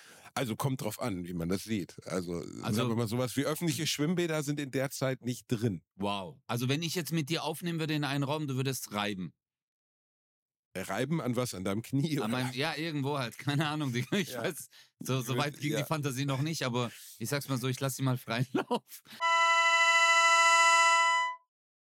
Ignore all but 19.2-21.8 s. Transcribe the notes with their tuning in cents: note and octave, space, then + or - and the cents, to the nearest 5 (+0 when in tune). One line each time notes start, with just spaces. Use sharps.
E5 +25 B5 +15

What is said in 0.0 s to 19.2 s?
Also kommt drauf an, wie man das sieht. Also, Also- sagen wir mal sowas wie öffentliche Schwimmbäder sind in der Zeit nicht drin. Wow. Also wenn ich jetzt mit dir aufnehmen würde in einen Raum, du würdest reiben. Reiben an was? An deinem Knie? Oder? meinem, ja, irgendwo halt. Keine Ahnung. Ich Ja. weiß, so, so weit ging Ja. die Fantasie noch nicht, aber ich sag's mal so, ich lasse sie mal freien Lauf.